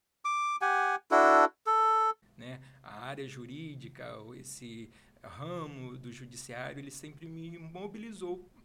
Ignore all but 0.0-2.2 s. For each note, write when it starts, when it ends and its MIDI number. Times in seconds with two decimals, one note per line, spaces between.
0.25 0.56 86
0.61 0.96 67
0.61 0.96 78
0.61 0.96 80
1.11 1.45 62
1.11 1.45 64
1.11 1.45 66
1.11 1.45 69
1.66 2.10 69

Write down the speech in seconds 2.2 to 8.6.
Né? A área jurídica, ou esse ramo do judiciário, ele sempre me mobilizou,